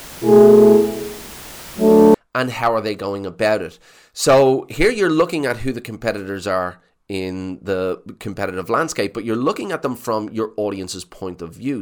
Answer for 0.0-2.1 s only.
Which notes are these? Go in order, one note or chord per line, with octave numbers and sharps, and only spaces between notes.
B2 A3 E4 G#4
F#3 A3 D4 A4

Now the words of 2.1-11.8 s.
and how are they going about it? So here you're looking at who the competitors are in the competitive landscape, but you're looking at them from your audience's point of view.